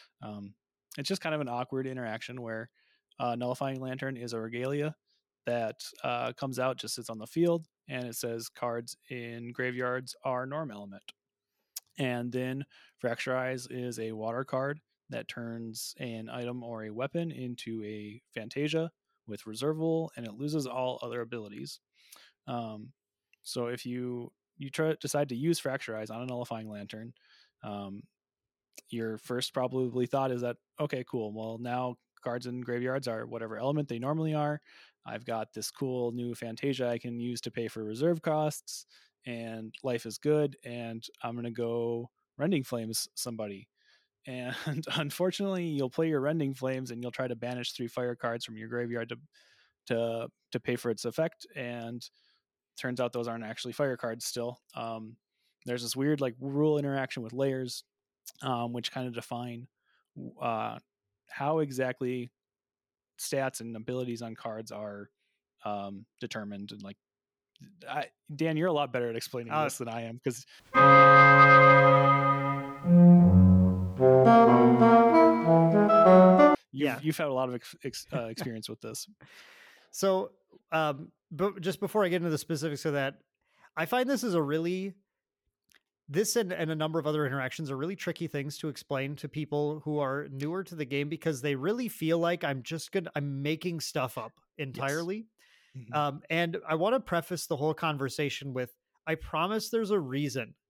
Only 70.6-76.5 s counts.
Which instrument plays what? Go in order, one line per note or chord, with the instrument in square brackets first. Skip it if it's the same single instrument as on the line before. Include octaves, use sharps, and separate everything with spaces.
[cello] C#3 [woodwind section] C5 [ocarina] D#6
[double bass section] F3
F#2
[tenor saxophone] C3
A#3
B2
A#3
E4
E3
G#3
E5
F#3
D4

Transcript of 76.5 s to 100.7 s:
you've, yeah. you've had a lot of ex, ex, uh, experience with this. So, um, but just before I get into the specifics of that, I find this is a really this and, and a number of other interactions are really tricky things to explain to people who are newer to the game because they really feel like I'm just good. I'm making stuff up entirely. Yes. Mm-hmm. Um, and I want to preface the whole conversation with I promise there's a reason.